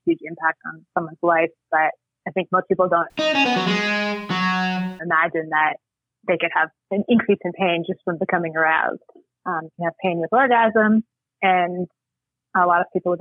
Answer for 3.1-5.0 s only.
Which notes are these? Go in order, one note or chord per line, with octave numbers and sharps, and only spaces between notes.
D#4
C#4
B3
F#3
G#3
F#3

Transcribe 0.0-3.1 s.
huge impact on someone's life, but I think most people don't